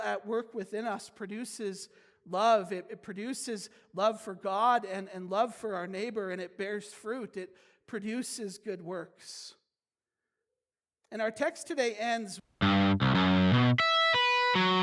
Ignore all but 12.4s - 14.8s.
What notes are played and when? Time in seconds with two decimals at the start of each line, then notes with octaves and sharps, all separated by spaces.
12.62 G2
13.02 C2
13.15 F#2
13.53 B2
13.80 E5
14.14 B4
14.55 F#3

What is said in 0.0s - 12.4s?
at work within us produces love. It, it, produces love for God and, and love for our neighbor, and it bears fruit. It produces good works. And our text today ends